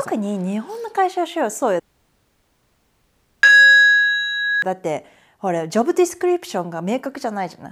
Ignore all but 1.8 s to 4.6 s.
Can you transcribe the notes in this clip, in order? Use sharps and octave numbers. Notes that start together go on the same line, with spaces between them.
G#6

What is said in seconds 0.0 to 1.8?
特に日本の会社はそうよ。